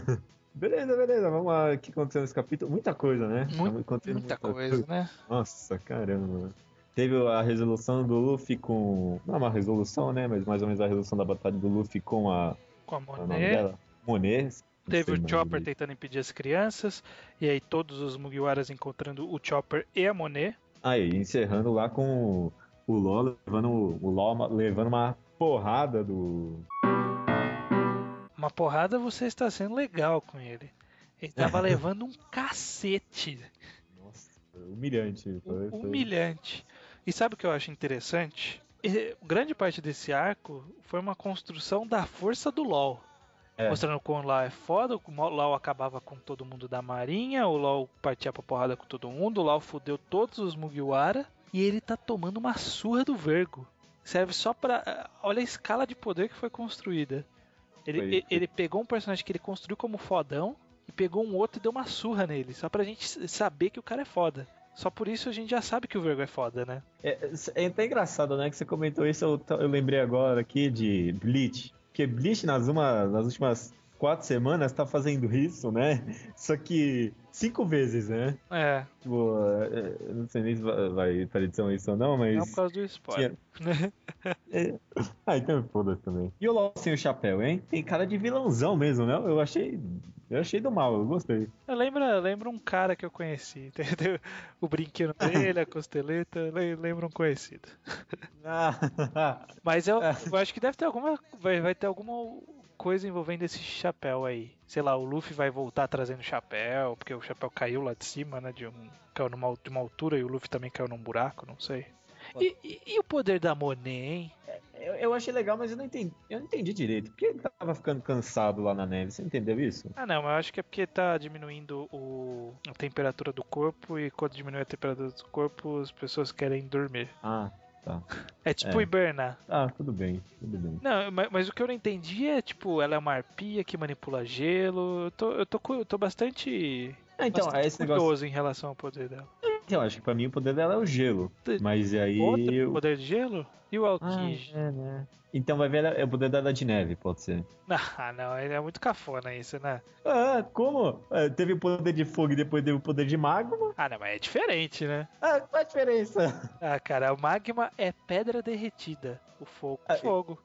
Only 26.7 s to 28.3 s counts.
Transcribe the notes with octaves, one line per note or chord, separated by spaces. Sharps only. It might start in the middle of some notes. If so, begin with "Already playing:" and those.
Already playing: C#6
B2 G3
B1
B2 G3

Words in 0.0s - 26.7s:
beleza, beleza, vamos lá. O que aconteceu nesse capítulo? Muita coisa, né? Muito- acontecendo muita coisa, né? Nossa, caramba. Teve a resolução do Luffy com. Não é uma resolução, né? Mas mais ou menos a resolução da batalha do Luffy com a. Com a Monet. Monet. Teve o Chopper direito. tentando impedir as crianças. E aí todos os Mugiwaras encontrando o Chopper e a Monet. Aí, encerrando lá com o LOL levando, o LOL levando uma porrada do.